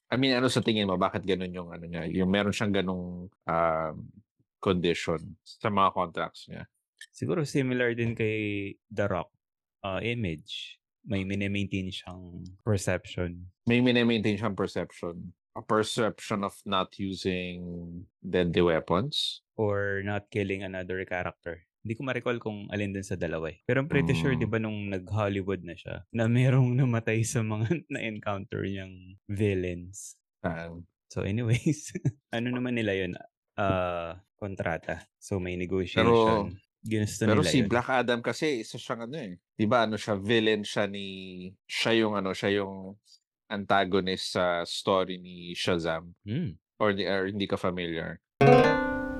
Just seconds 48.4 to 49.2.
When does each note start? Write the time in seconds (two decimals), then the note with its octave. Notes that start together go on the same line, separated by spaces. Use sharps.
48.41 C#3
48.47 B3
48.52 C4
48.58 D#3
48.64 D4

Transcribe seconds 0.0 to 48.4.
I mean, ano sa tingin mo? Bakit ganun yung ano niya? Yung meron siyang ganung um, condition sa mga contracts niya? Siguro similar din kay The Rock uh, image. May mini-maintain siyang perception. May mini-maintain siyang perception. A perception of not using deadly weapons? Or not killing another character. Hindi ko ma-recall kung alin dun sa dalawa eh. Pero I'm pretty mm. sure, di ba, nung nag-Hollywood na siya, na merong namatay sa mga na-encounter niyang villains. Uh, so anyways, ano naman nila yun? Uh, kontrata. So may negotiation. Pero, Ginusto pero si yun. Black Adam kasi isa siyang ano eh. Di ba ano siya, villain siya ni, siya yung ano, siya yung antagonist sa story ni Shazam. Mm. Or, or hindi ka familiar